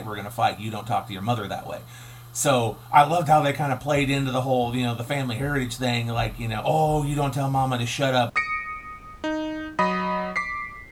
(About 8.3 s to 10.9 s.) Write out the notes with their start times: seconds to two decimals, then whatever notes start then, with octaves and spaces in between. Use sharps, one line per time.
8.36 D#6 A#6 C#7 D7
9.24 D#4
9.79 F#3 D#5 B5 D#6 A#6
10.36 D6 B6 C7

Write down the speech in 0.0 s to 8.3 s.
We're gonna fight. You don't talk to your mother that way so I loved how they kind of played into the whole, you know, the family heritage thing. Like, you know, oh, you don't tell mama to shut up.